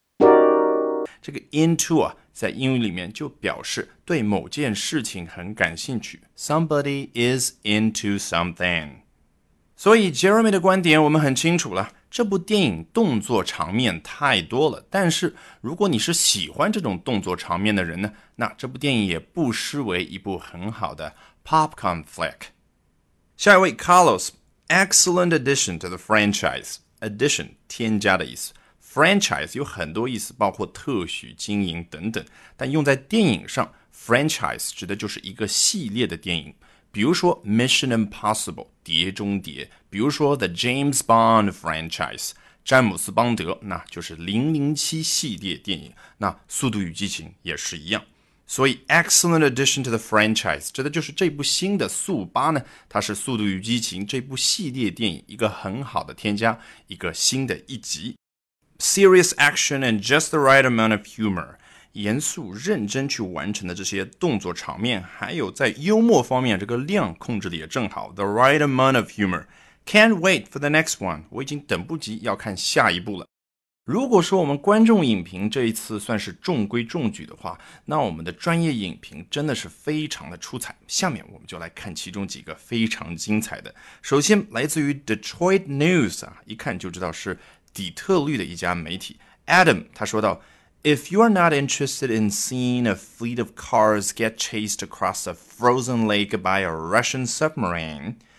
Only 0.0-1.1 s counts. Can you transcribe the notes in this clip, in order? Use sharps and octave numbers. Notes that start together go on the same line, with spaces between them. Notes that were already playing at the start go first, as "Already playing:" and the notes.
C#4 D#4 F#4 G4 A#4 D5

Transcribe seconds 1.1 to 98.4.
这个 into 啊，在英语里面就表示对某件事情很感兴趣。Somebody is into something。所以 Jeremy 的观点我们很清楚了，这部电影动作场面太多了。但是如果你是喜欢这种动作场面的人呢，那这部电影也不失为一部很好的 popcorn flick。下一位 Carlos，excellent addition to the franchise。addition 添加的意思，franchise 有很多意思，包括特许经营等等。但用在电影上，franchise 指的就是一个系列的电影。比如说 Mission Impossible 碟中谍，比如说 The James Bond franchise 詹姆斯邦德，那就是零零七系列电影。那速度与激情也是一样。所以，excellent addition to the franchise 指的就是这部新的速八呢，它是《速度与激情》这部系列电影一个很好的添加，一个新的一集。Serious action and just the right amount of humor，严肃认真去完成的这些动作场面，还有在幽默方面这个量控制的也正好，the right amount of humor，Can't wait for the next one，我已经等不及要看下一部了。如果说我们观众影评这一次算是中规中矩的话，那我们的专业影评真的是非常的出彩。下面我们就来看其中几个非常精彩的。首先来自于 Detroit News 啊，一看就知道是 底特律的一家媒体。Adam 他说道：“If you are not interested in seeing a fleet of cars get chased across a frozen lake by a Russian submarine,